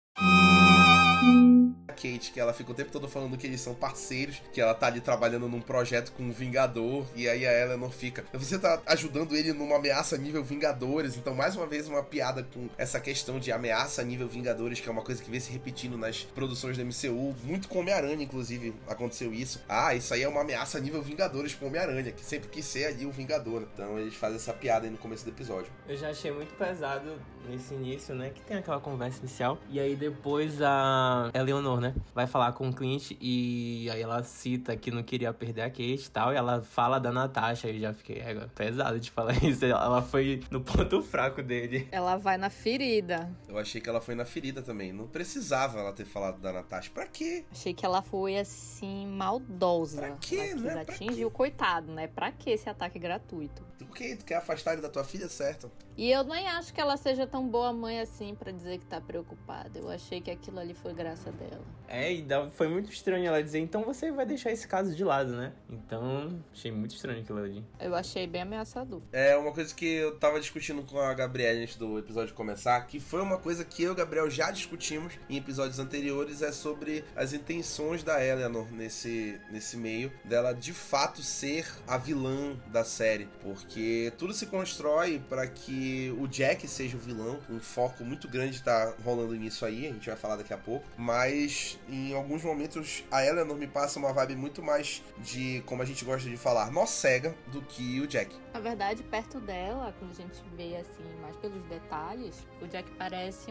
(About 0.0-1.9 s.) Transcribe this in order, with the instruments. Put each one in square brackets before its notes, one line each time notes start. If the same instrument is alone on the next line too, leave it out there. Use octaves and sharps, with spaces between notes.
[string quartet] F2 G5 D#6 [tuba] F#3
[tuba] B3